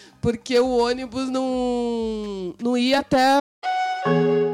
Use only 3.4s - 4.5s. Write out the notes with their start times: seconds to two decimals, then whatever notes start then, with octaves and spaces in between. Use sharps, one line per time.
3.64 F#5
4.05 E3 B3 G#4 A4 C#5